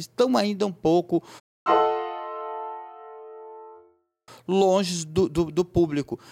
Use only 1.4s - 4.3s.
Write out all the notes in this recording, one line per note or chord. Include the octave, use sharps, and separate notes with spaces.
F4 A4 D#5 F#5 C6 E6